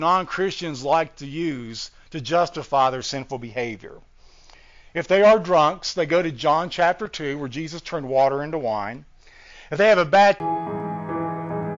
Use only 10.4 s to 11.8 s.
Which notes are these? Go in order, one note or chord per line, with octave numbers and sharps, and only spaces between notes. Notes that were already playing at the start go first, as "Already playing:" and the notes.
Already playing: E3 G#4 G#5
G#2
E3
G#2